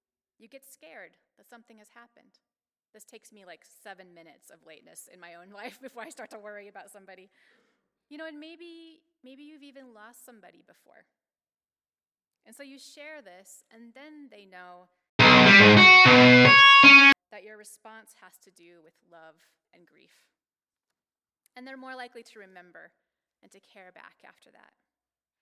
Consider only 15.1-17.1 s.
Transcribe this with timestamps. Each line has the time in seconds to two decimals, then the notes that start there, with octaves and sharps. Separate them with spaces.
15.20 B1
15.46 G3
15.59 G#2
15.77 F#4
16.06 B2
16.45 C#5
16.84 C#4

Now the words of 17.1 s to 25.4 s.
that your response has to do with love and grief. And they're more likely to remember and to care back after that.